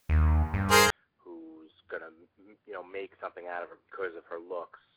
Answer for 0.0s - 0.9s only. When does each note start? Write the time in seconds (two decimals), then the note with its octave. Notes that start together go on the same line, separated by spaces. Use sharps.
0.09 D#2
0.54 G2
0.71 G#4 A#4 C5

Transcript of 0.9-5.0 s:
who's gonna, you know, make something out of her because of her looks